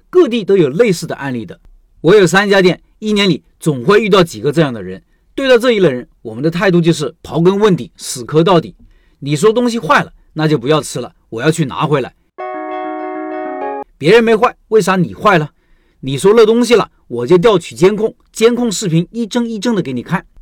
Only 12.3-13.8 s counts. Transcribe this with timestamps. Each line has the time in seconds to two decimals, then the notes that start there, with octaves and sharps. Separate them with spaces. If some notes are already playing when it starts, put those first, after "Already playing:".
12.38 F#4 D#5 F#5
12.54 D#4
12.68 F#4 D#5 F#5
12.84 D#4
12.99 F#4 D#5 F#5
13.15 D#4
13.30 F#4 D#5 F#5
13.45 C#4
13.61 G#4 C#5 G#5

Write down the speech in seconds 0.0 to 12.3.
各地都有类似的案例的。我有三家店，一年里总会遇到几个这样的人。对待这一类人，我们的态度就是刨根问底，死磕到底。你说东西坏了，那就不要吃了，我要去拿回来。